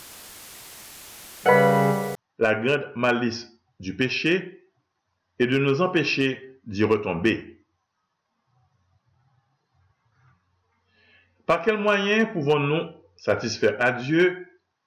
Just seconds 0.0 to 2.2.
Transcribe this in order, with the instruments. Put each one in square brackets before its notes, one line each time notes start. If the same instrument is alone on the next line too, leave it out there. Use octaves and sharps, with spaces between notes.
[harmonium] C#3 [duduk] G3 [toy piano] A#4 B4 D#5 [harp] F#5 B5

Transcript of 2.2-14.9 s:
la grande malice du péché et de nous empêcher d'y retomber. Par quels moyens pouvons-nous satisfaire à Dieu